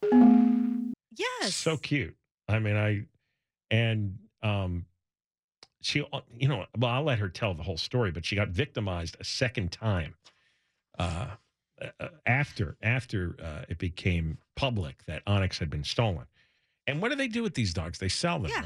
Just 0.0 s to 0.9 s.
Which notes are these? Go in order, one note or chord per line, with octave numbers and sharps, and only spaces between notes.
G#4
B3
A3